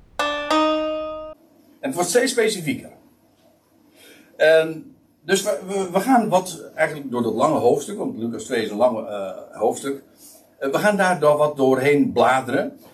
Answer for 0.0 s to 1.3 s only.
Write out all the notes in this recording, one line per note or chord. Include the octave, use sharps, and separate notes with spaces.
D4
D#4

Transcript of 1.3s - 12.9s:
En het wordt steeds specifieker. En dus we, gaan wat eigenlijk door dat lange hoofdstuk, want Lucas 2 is een lange uh, hoofdstuk. Uh, we gaan daar door wat doorheen bladeren.